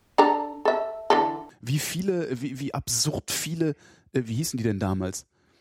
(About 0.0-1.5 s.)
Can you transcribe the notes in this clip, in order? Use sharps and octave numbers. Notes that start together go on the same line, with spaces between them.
D4 A4 A#5
A4 E5
D3 E3 A4